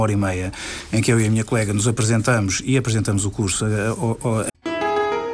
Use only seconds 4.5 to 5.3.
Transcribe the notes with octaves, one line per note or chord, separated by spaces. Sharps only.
E4
G#4
G#4
A#4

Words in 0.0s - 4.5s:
hora e meia, em que eu e a minha colega nos apresentamos e apresentamos o curso a, a,